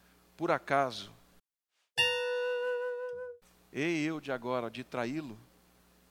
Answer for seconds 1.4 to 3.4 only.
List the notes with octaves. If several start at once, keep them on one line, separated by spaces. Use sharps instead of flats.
B4 A5 A#5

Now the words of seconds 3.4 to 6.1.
ei eu de agora de traí-lo?